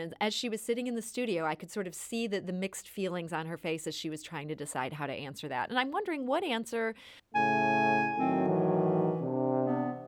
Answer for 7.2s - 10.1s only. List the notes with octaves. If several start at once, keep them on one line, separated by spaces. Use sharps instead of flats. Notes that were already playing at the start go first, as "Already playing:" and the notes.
A2 C#3 A3 G#5
A2 D#3 F#3 C4
E3
C3 D4
B3